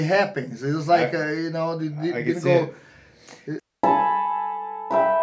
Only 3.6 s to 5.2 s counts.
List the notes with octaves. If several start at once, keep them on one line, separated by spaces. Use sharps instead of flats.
A4 G#5 A5 B5
E5 G5 B5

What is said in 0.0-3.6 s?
happens. It was like, I- uh, you know, it, it I can didn't see go. it.